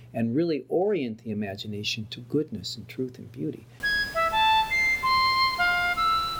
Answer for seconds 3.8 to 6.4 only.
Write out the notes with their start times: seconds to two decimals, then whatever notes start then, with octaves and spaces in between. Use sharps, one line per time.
3.83 G#6
4.14 E5
4.32 A5
4.71 C7
5.03 C6
5.58 F5
5.96 E6